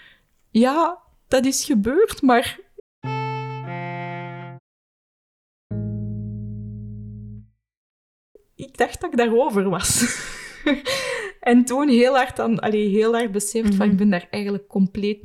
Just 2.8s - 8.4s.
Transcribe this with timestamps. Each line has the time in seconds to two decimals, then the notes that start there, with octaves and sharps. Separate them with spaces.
3.04 C3 A4
3.65 F3
5.71 A1 A2 G#3